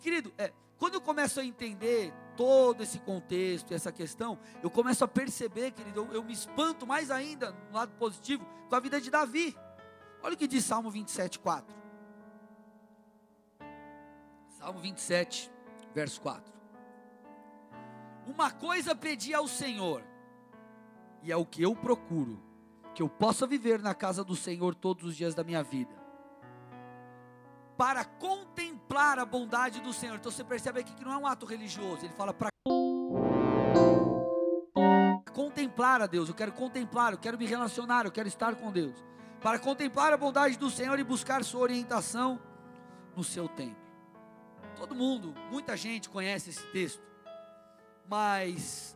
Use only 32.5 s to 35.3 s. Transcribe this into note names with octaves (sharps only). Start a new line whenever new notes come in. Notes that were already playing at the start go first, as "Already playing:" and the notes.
C4 F4
B1 A2 C3
E4 F4 C5
G3 C#4 F#5 A#5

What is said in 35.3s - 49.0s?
contemplar a Deus. Eu quero contemplar, eu quero me relacionar, eu quero estar com Deus. Para contemplar a bondade do Senhor e buscar sua orientação no seu tempo. Todo mundo, muita gente conhece esse texto mas